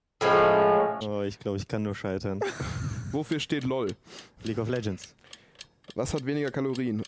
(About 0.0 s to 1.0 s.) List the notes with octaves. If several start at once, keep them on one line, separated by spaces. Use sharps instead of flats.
A2 F3 G#3 C#4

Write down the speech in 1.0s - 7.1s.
Oh, ich glaube, ich kann nur scheitern. Wofür steht LOL? League of Legends. Was hat weniger Kalorien?